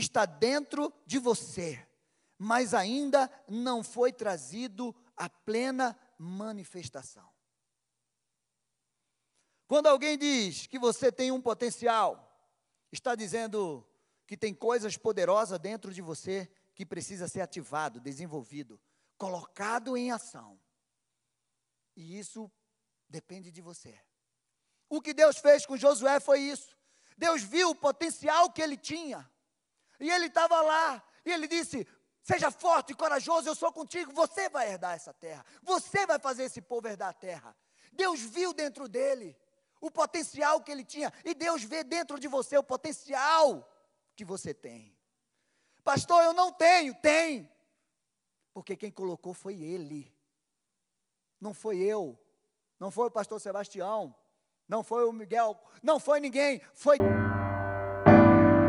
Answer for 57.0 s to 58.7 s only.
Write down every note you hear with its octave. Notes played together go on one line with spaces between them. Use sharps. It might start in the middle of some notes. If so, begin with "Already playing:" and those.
Already playing: A1 G2 G3
A1 G2 E3 B3 D4